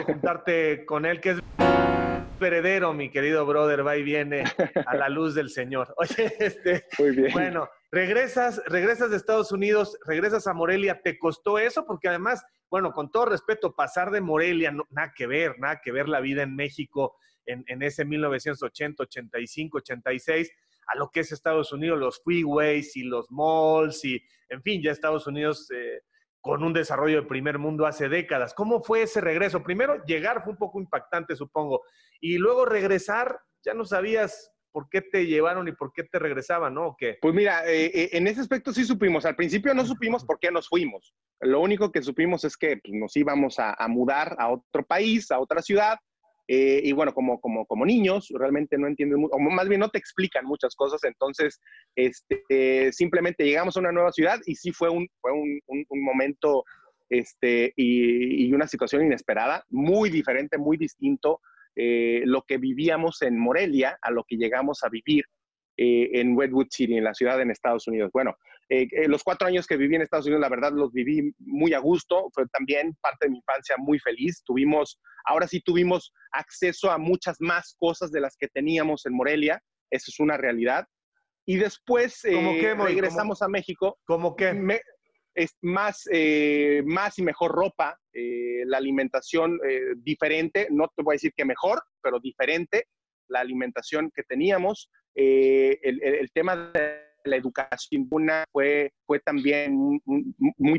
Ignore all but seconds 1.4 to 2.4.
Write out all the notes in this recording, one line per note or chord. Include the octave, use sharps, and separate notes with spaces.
F#2 E3 B3 C#4 F4 F#4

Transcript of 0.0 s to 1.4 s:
juntarte con él, que es